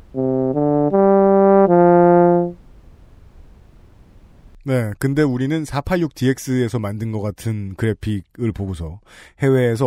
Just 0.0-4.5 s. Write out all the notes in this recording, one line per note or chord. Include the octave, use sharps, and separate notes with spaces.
C3
D3
G3
F3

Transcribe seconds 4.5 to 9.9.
네, 근데 우리는 486DX에서 만든 것 같은 그래픽을 보고서 해외에서